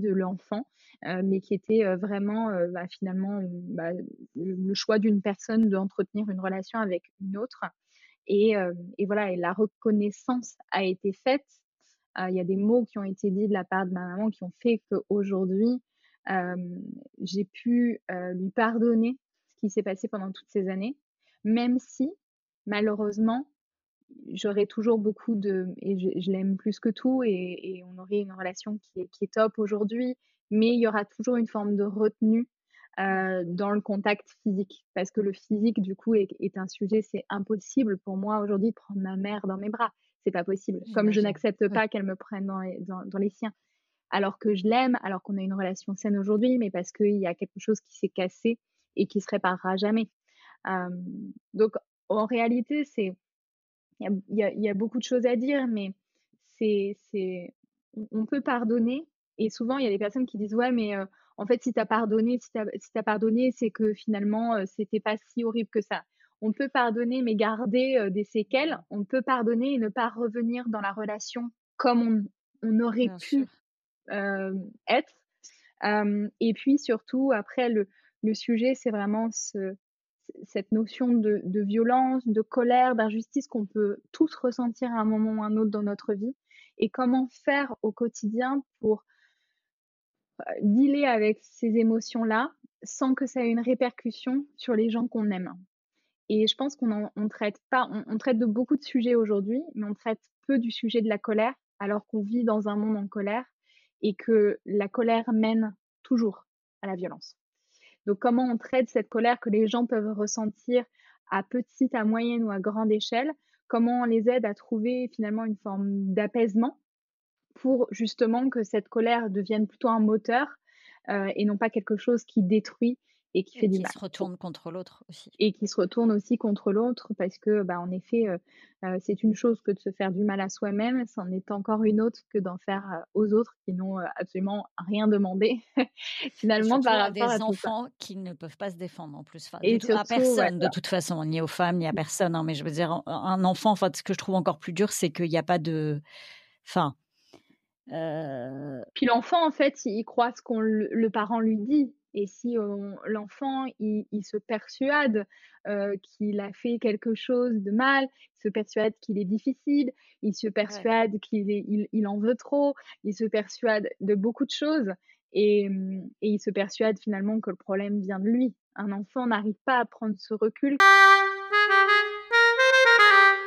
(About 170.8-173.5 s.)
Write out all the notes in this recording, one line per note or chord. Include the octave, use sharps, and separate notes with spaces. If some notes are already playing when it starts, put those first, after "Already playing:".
Already playing: G4
G#4
G4
G#4
A#4
C5
C5
A#4
G#4
G4